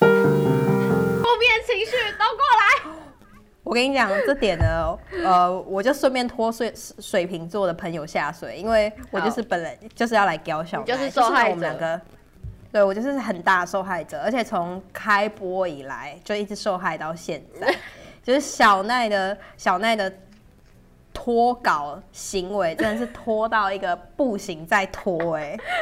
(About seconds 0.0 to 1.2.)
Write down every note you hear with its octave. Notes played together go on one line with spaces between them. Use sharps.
G3 A#4
D2
C3
G3
F2